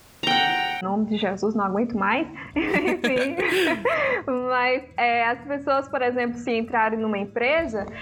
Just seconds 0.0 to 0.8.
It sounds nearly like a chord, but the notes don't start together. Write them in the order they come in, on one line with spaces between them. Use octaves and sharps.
A#5 G5 F#5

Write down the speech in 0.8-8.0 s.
nome de Jesus, não aguento mais. Enfim. Mas é, as pessoas, por exemplo, se entrarem numa empresa,